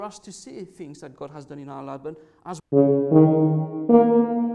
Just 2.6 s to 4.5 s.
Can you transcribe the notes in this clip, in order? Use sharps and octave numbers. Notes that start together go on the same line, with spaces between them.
C#3
D#3
A#3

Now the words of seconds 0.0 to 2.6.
us to see things that God has done in our life. But as